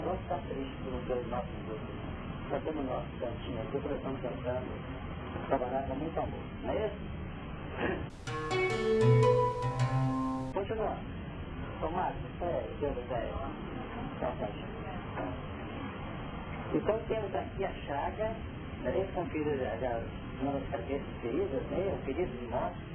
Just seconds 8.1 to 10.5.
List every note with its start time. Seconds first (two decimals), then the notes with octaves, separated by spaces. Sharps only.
8.27 D#3
8.51 F#4
8.70 A3
9.01 B2
9.23 B4
9.62 C3
9.79 C3